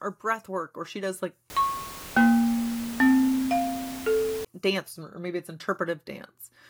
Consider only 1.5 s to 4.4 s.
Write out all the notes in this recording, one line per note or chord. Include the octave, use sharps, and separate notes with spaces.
C#6
A#3
C4
F5
A4